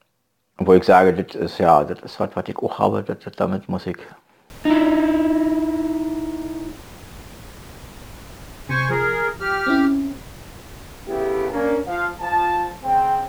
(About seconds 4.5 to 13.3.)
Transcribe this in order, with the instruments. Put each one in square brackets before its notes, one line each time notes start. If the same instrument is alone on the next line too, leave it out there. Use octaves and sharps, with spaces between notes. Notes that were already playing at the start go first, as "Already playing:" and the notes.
[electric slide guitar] D#4 E4
[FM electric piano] C3 [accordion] C5 G#5 C#6
[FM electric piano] F3 [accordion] G#4 A#4
[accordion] G4 F6
[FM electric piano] C4 C#4 E4
[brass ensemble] C#3 A3 B3 E4 G4
A#3 C#4 D4 A#4
F3 F5
F3 A5
C#3 C4 G5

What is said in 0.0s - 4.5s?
wo ich sage, das ist ja, das ist was, was ich auch habe, das, das, damit muss ich